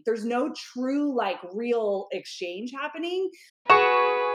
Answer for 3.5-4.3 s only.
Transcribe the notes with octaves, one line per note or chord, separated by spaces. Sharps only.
F#4 G#4 B4 C#6 E7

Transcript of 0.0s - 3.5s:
There's no true, like, real exchange happening